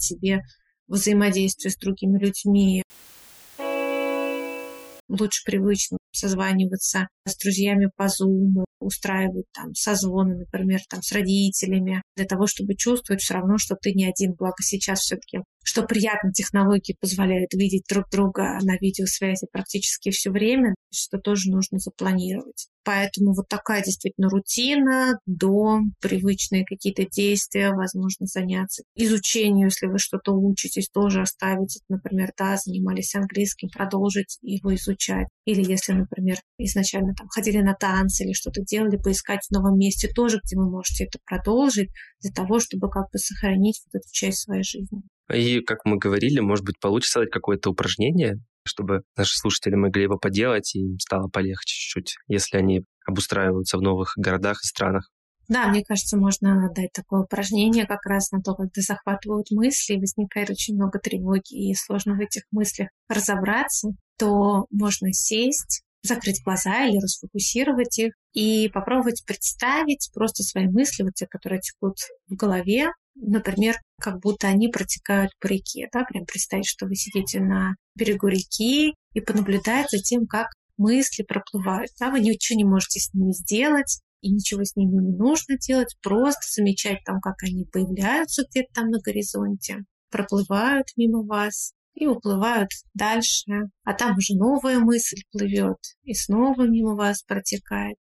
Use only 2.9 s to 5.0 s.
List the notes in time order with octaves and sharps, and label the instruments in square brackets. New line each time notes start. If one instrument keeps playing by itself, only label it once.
[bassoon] C#4 [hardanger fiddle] E4 B4